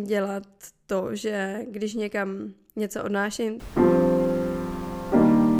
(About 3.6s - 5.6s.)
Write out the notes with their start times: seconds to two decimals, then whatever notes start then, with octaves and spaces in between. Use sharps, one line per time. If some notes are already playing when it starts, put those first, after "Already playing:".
3.76 G2 F3 C4
5.12 D#3 G3 A#3 D4 G4